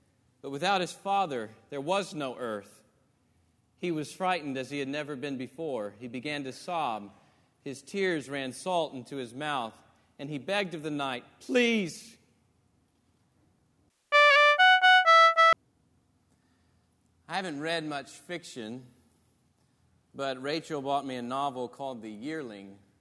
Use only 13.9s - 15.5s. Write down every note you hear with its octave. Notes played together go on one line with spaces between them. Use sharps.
D5
C#5
D5
F#5
F#5
E5
E5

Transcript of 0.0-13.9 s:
But without his father, there was no earth. He was frightened as he had never been before. He began to sob. His tears ran salt into his mouth, and he begged of the night, Please,